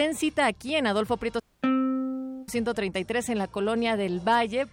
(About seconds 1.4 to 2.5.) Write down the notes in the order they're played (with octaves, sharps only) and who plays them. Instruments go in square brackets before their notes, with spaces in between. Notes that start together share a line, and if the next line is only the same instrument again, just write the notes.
[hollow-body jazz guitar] C4